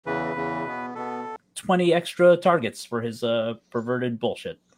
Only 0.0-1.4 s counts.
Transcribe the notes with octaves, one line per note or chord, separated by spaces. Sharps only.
E2 C#3 E3 B4
E2 C#3 E3
B2 B3
B2 B3 A4